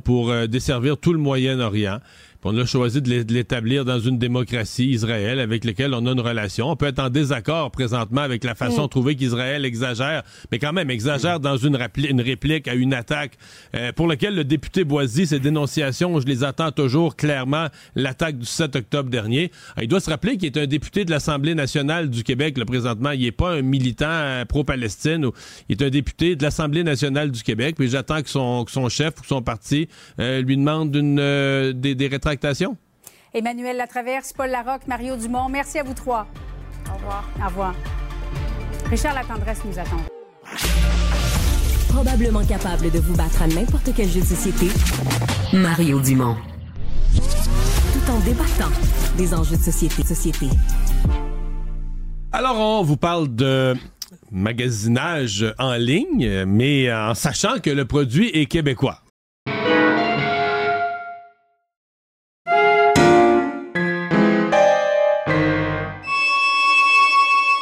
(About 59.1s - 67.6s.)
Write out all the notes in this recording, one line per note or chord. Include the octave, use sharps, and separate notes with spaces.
C#3 A3
C#4 D#4 B4
F5
G#4 F#5
G#4 F5
A#3 C#4 D4 F4
F3 G#6 B6
E3 F3 G#3 C4
C5 D5 D#5 G5 G#5
G1 D#3 C5 B6
C#6 E7